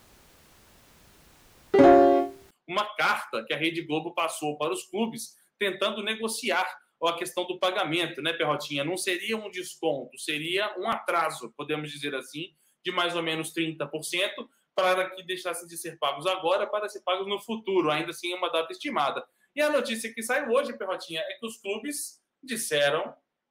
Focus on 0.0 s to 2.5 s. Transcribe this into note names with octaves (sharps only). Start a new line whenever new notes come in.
C#4 F4 G4